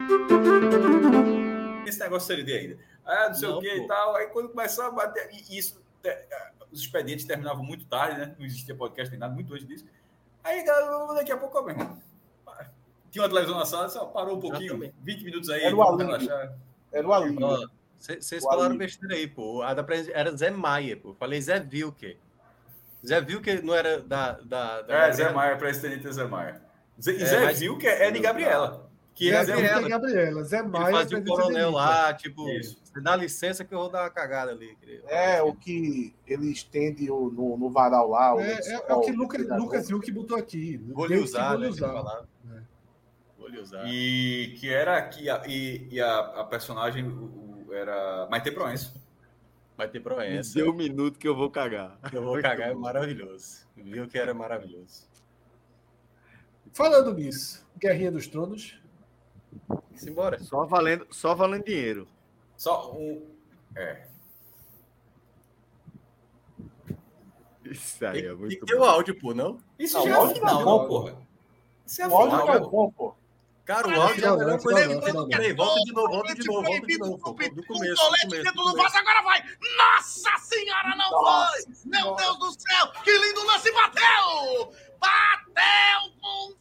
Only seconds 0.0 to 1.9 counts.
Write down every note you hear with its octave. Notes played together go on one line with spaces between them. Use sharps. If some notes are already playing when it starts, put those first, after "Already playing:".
Already playing: C4
G4
A3 F4
F4
G4
A3
G3 A4
G4
D4
E4
D4
B3
A3 C4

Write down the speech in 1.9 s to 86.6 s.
esse negócio de série D ainda. Ah, não sei Não, o que e tal. Aí quando começava a bater, e isso, os expedientes terminavam muito tarde, né? Não existia podcast nem nada, muito antes disso. Aí, galera, daqui a pouco, meu irmão, tinha uma televisão na sala, só parou um pouquinho, Exatamente. 20 minutos aí, Era o relaxar. Era o. Ó, Vocês O falaram alívio. besteira aí, pô. A da pres- era Zé Maia, pô. Falei Zé Vilker. Zé Vilker não era da. da, da É, Zé Maia, presidente Zé Maia. Zé, É, Zé que é de Gabriela. Que Zé é Gabriela. Zé é Gabriela. Zé Ele Maia. fazia o de coronel lá, tipo, Isso. você dá licença que eu vou dar uma cagada ali. querido. É, o que ele estende o- no, no varal lá. o É, é, é o que Lucas, refrigerador. Lucas Huck botou aqui. Vou lhe usar, vou né? lhe usar. falava. É. Vou lhe usar. E que era que a, e, e a, a personagem o- o- era Maite Proença. Vai ter Me proença. deu um minuto que eu vou cagar. Eu vou cagar, é maravilhoso. Viu que era maravilhoso. Falando nisso, Guerrinha dos Tronos. Simbora. Só valendo, só valendo dinheiro. Só um. É. Isso aí Tem, é tem muito que ter o áudio, pô, não? Isso Não, já é o final, tá bom, porra. Isso é O áudio final. tá bom, pô. Cara, o áudio é a melhor não, coisa. Peraí, volta de novo, volta de novo, volta de novo. pô. Do começo, começo. dentro do vaso, agora vai! Nossa senhora, não Nossa foi! Meu. Deus do céu! Que lindo lance! Bateu! Bateu com